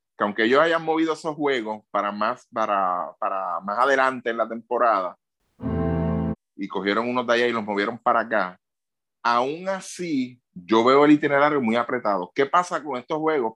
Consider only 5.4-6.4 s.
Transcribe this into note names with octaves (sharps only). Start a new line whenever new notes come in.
E2 C3 E3 A3 C4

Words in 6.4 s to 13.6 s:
y cogieron unos de allá y los movieron para acá, aún así yo veo el itinerario muy apretado. ¿Qué pasa con estos juegos?